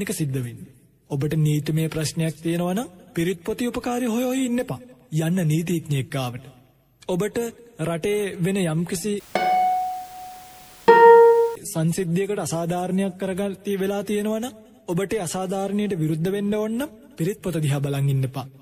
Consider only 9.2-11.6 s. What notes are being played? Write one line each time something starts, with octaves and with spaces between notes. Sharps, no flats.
F#5
A#4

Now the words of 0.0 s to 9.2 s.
එක සිද්ධ වෙන්න. ඔබට නීතිමය ප්‍රශ්නයක් තියෙනවන පිරිත් පොති උපකාරය හොය හොය ඉන්න එපා යන්න නීතිීඥයෙක්කාවට. ඔබට රටේ වෙන යම්කිසි